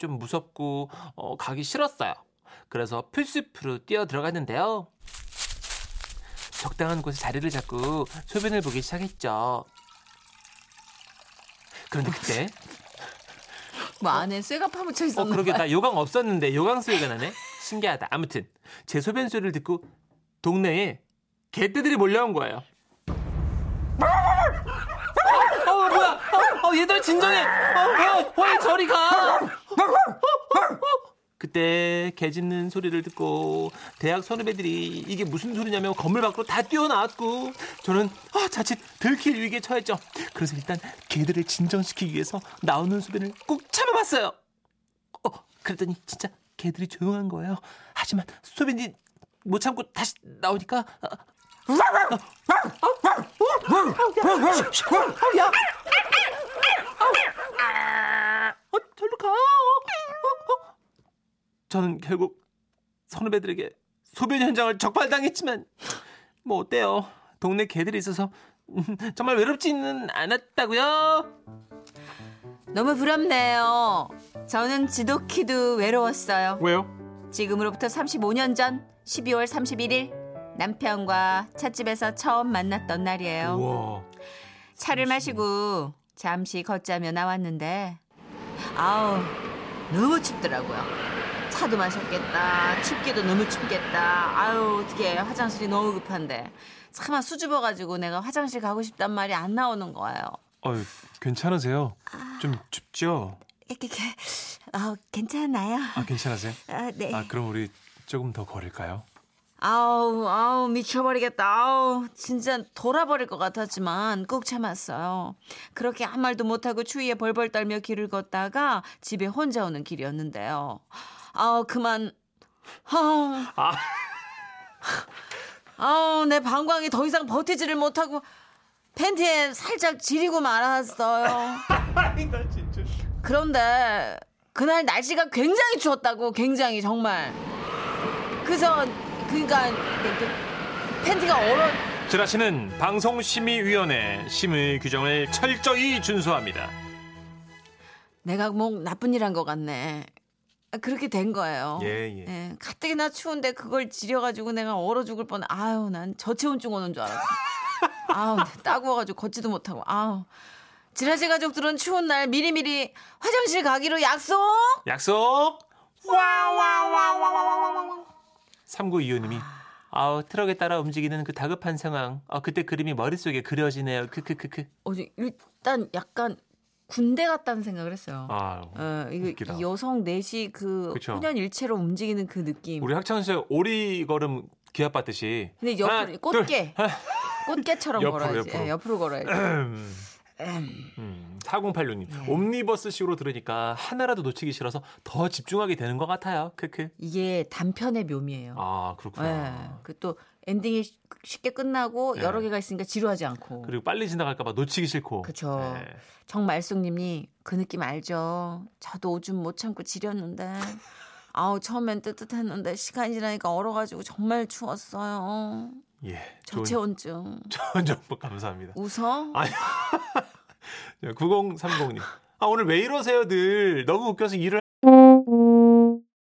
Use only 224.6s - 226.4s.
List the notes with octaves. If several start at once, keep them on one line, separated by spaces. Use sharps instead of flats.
C4
A#3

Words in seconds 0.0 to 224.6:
좀 무섭고 어, 가기 싫었어요. 그래서 풀숲으로 뛰어 들어갔는데요. 적당한 곳에 자리를 잡고 소변을 보기 시작했죠. 그런데 그때 뭐 안에 쇠가 파묻혀 어 있었나 그러게 봐요. 나 요강 없었는데 요강 소리가 나네. 신기하다. 아무튼 제 소변 소리를 듣고 동네에 개떼들이 몰려온 거예요. 어, 어 뭐야? 어, 어 얘들 진정해. 어, 어, 왜 저리 가? 어, 어, 어. 그때 개 짖는 소리를 듣고 대학 선후배들이 이게 무슨 소리냐며 건물 밖으로 다 뛰어나왔고 저는 아, 자칫 들킬 위기에 처했죠. 그래서 일단 개들을 진정시키기 위해서 나오는 소변을 꾹 참아봤어요. 어, 그랬더니 진짜 개들이 조용한 거예요. 하지만 소변이 못 참고 다시 나오니까 어, 야, 어, 절로 가. 어, 어. 저는 결국 선후배들에게 소변 현장을 적발당했지만 뭐 어때요? 동네 개들이 있어서 음, 정말 외롭지는 않았다고요. 너무 부럽네요. 저는 지독히도 외로웠어요. 왜요? 지금으로부터 35년 전 12월 31일 남편과 찻집에서 처음 만났던 날이에요. 우와. 차를 마시고 잠시 걷자며 나왔는데 아우 너무 춥더라고요. 차도 마셨겠다. 춥기도 너무 춥겠다. 아유 어떻게 화장실이 너무 급한데 차마 수줍어가지고 내가 화장실 가고 싶단 말이 안 나오는 거예요. 어유 괜찮으세요? 좀 춥죠? 이렇게 아 괜찮아요. 아 괜찮으세요? 아, 네. 아 그럼 우리 조금 더 걸을까요? 아우, 아우, 미쳐버리겠다. 아우, 진짜 돌아버릴 것 같았지만 꾹 참았어요. 그렇게 한 말도 못하고 추위에 벌벌 떨며 길을 걷다가 집에 혼자 오는 길이었는데요. 아우, 그만. 아우, 아. 아우, 내 방광이 더 이상 버티지를 못하고 팬티에 살짝 지리고 말았어요. 그런데 그날 날씨가 굉장히 추웠다고, 굉장히 정말. 그래서 그러니까 그 팬티가 얼어 지라시는 방송심의위원회 심의 규정을 철저히 준수합니다. 내가 뭐 나쁜 일한것 같네. 아, 그렇게 된 거예요. 예, 예. 가뜩이나 추운데 그걸 지려가지고 내가 얼어 죽을 뻔. 아유, 난 저체온증 오는 줄 알았어. 아우, 따구워가지고 걷지도 못하고. 아우. 지라시 가족들은 추운 날 미리미리 화장실 가기로 약속! 약속! 와와와와와와와 3925님이 아우 트럭에 따라 움직이는 그 다급한 상황. 아 그때 그림이 머릿속에 그려지네요. 크크크크. 어제 일단 약간 군대 같다는 생각을 했어요. 아 어, 이거 여성 넷이 그 그쵸. 혼연일체로 움직이는 그 느낌. 우리 학창 시절 오리 걸음 기합 받듯이. 근데 옆으로 하나, 꽃게 둘, 꽃게처럼 옆으로, 걸어야지. 옆으로. 예, 옆으로 걸어야지. 음, 4086님. 네. 옴니버스식으로 들으니까 하나라도 놓치기 싫어서 더 집중하게 되는 것 같아요. 크크. 이게 단편의 묘미예요. 아 그렇구나. 예. 그또 엔딩이 쉬- 쉽게 끝나고 네. 여러 개가 있으니까 지루하지 않고. 그리고 빨리 지나갈까봐 놓치기 싫고. 그쵸. 네. 정말숙님이 그 느낌 알죠. 저도 오줌 못 참고 지렸는데. 아우 처음엔 뜨뜻했는데 시간이 지나니까 얼어가지고 정말 추웠어요. 예. 저체온증. 좋은 정보 감사합니다. 웃어? 아니. 9030님. 아, 오늘 왜 이러세요, 늘. 너무 웃겨서 일을